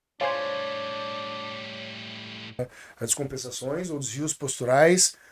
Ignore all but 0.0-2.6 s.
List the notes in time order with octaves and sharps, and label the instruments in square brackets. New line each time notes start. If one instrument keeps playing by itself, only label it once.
[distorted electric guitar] A2 G3 [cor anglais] D4 [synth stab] F4 G#4 C5 [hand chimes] C#5 G#6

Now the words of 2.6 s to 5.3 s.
descompensações ou desvios posturais,